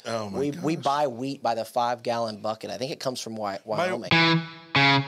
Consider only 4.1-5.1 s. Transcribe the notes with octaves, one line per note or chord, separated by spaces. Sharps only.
E3
C#3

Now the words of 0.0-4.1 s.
Oh, my we we buy wheat by the five gallon bucket. I think it comes from Wy- my Wyoming.